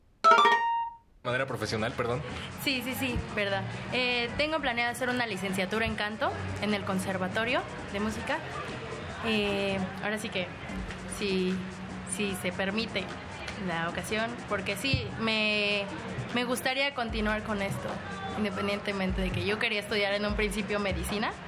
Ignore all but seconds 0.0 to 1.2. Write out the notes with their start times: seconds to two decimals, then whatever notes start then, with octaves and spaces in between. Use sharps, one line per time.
0.24 E5
0.31 A#4
0.38 D6
0.45 A#4
0.52 A#5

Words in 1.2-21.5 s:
manera profesional, perdón? Sí, sí, sí, verdad. Eh, tengo planeado hacer una licenciatura en canto en el Conservatorio de Música. Eh, ahora sí que, si, si se permite la ocasión, porque sí, me, me gustaría continuar con esto, independientemente de que yo quería estudiar en un principio medicina,